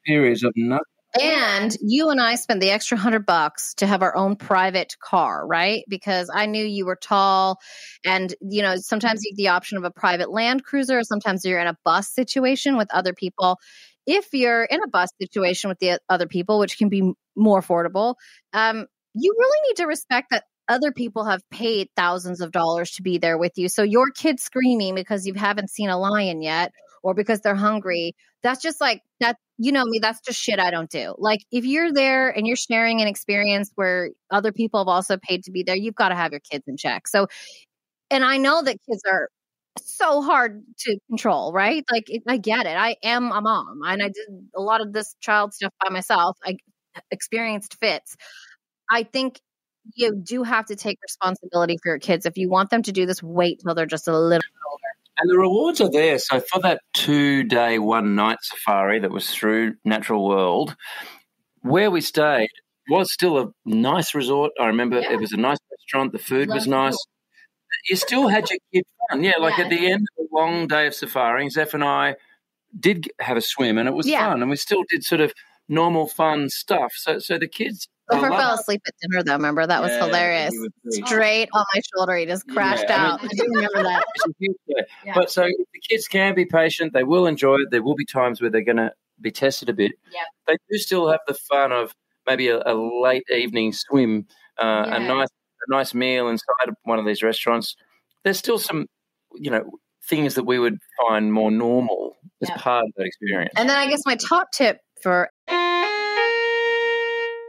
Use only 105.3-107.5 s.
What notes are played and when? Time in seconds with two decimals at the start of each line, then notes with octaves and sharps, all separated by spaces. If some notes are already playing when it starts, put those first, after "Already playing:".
105.48 F4
105.83 G#4
106.16 A#4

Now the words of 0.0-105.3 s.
periods of nothing. And you and I spent the extra hundred bucks to have our own private car, right? Because I knew you were tall, and you know sometimes you have the option of a private Land Cruiser, sometimes you're in a bus situation with other people. If you're in a bus situation with the other people, which can be more affordable, um, you really need to respect that other people have paid thousands of dollars to be there with you. So your kid screaming because you haven't seen a lion yet, or because they're hungry, that's just like that you know me that's just shit i don't do. Like if you're there and you're sharing an experience where other people have also paid to be there you've got to have your kids in check. So and i know that kids are so hard to control right? Like it, i get it. I am a mom and i did a lot of this child stuff by myself. I experienced fits. I think you do have to take responsibility for your kids. If you want them to do this wait till they're just a little And the rewards are there. So for that two day, one night safari that was through Natural World, where we stayed was still a nice resort. I remember Yeah. it was a nice restaurant. The food was nice. You still had your kid fun. Yeah, like Yeah. at the end of a long day of safari, Zeph and I did have a swim and it was Yeah. fun. And we still did sort of normal fun stuff. So so the kids I Zephyr fell asleep at dinner though remember that was Yeah, hilarious he was pretty- straight on my shoulder he just crashed Yeah, I mean- out i do remember that It's a huge day. Yeah. But so the kids can be patient, they will enjoy it. There will be times where they're going to be tested a bit. Yeah. They do still have the fun of maybe a, a late evening swim, uh, a nice a nice meal inside one of these restaurants. There's still some, you know, things that we would find more normal as Yeah. part of that experience. And then I guess my top tip for